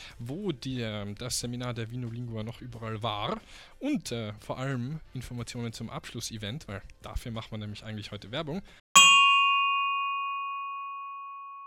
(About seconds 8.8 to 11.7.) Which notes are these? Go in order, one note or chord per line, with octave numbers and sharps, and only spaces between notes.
C#6 D#7 F7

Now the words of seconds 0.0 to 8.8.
Wo die, äh, das Seminar der Vinolingua noch überall war und äh, vor allem Informationen zum Abschlussevent, weil dafür macht man nämlich eigentlich heute Werbung,